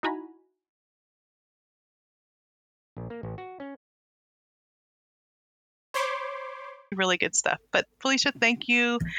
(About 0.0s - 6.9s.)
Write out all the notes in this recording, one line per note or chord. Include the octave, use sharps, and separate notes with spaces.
D#4 E4 F#4 G#5 A#5 B5
A#1
A#3
A1
F#4
C#4
C5 C#5 B5 C6 D6